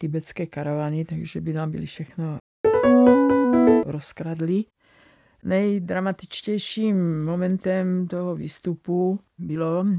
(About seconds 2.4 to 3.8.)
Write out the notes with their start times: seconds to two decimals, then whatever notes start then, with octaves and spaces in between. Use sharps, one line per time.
2.64 A4
2.74 B4
2.83 B3 C#5
3.07 B4
3.15 C#4
3.30 B4
3.45 B3
3.53 E4
3.67 A4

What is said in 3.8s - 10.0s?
rozkradli. Nejdramatičtějším momentem toho výstupu bylo,